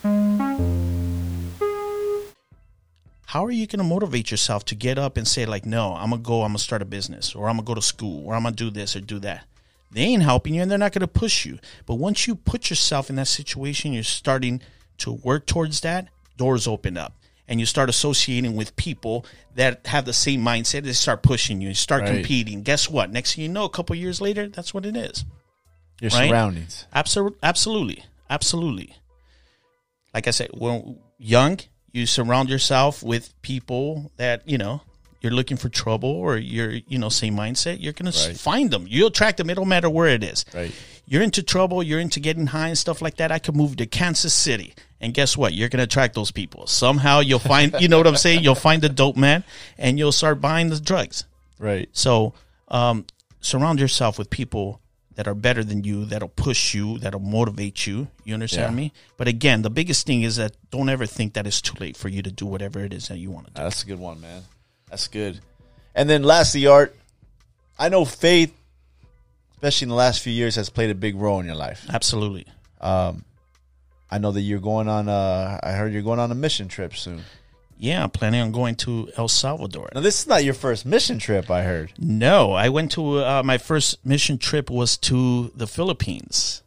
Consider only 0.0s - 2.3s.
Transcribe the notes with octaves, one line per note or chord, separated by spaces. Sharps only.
G#3
C#4
F2
G#4